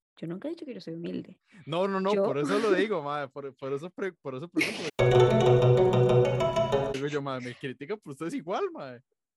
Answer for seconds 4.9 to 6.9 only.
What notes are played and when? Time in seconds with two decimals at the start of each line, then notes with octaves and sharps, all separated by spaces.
4.99 B2 C#5
5.12 F#4
5.15 B2 A4
5.31 A3
5.41 F#4
5.46 B2
5.62 B2
5.78 F#3
5.93 B2
6.09 B2
6.25 C#4
6.40 E4
6.56 E4
6.73 C#3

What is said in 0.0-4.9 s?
Yo nunca he dicho que yo soy humilde. No, no, no, yo- por eso lo digo, mae, por, por eso, por eso pregunto,